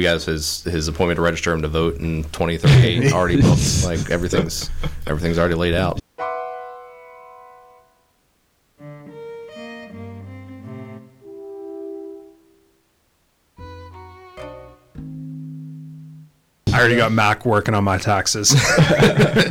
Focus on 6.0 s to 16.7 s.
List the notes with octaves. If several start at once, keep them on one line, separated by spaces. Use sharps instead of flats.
B4 E5 F#5 B5 C6 D6
D3
A#4
A#3 D#5
G2 A#3
C4
A2 C3
E4 G4
F2 D#4 B4
F#4 A#5
B1 D4 C5 D5 D#5
D#3 C4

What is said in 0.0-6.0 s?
We got his his appointment to register him to vote in 2038 already booked. Like everything's everything's already laid out.